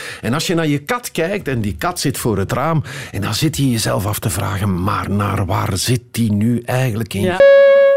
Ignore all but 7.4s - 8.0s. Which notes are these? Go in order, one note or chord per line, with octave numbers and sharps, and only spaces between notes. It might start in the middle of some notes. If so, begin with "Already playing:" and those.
Already playing: C#5